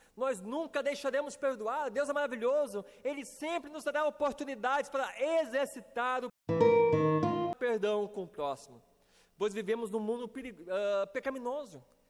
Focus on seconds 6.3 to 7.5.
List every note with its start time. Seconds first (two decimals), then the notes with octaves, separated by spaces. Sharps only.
6.49 E3
6.60 A#4
6.92 D#3
7.23 F4